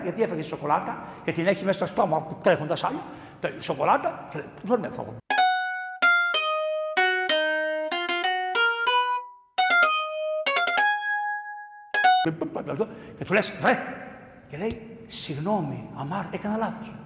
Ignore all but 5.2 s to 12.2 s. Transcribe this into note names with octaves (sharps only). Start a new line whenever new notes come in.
G#5
F#5
F5
D#5
F#4
D#4
F4
F4
F#4
A#4
B4
F#5
F5
D#5
C#5
F5
F5
G#5
G#5
F#5